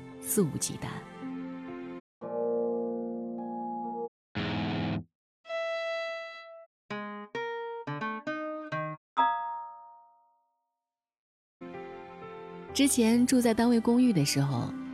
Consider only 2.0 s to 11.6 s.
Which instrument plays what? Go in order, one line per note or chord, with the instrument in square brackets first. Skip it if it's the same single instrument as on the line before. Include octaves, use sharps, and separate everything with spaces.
[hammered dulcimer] A#2 F3 G#3 D5
G#5
A#3
[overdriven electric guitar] E2 G#2
[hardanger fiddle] E5
[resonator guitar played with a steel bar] G#3
A#4
D3
A3
D#4
D#3
[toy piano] D5 F5 A#5 D#6 E6